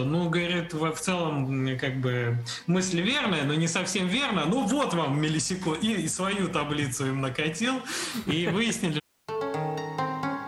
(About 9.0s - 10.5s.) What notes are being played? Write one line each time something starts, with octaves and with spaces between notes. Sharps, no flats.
A3
C#4
D#3
A#5
C4
C#4